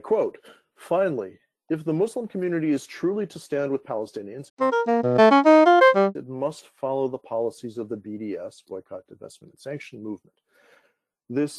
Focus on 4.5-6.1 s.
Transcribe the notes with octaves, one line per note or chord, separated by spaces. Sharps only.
C4
A#4
A#3
B2
A3
C#4
D#4
F4
C5
G3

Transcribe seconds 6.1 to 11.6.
it must follow the policies of the BDS, boycott, divestment, and sanction movement. This